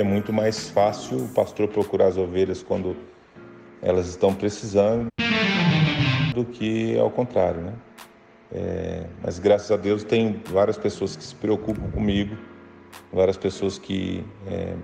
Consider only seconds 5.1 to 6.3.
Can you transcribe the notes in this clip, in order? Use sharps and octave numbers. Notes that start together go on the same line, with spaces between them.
A#3
A3
G3
F3
D#3
D3
C3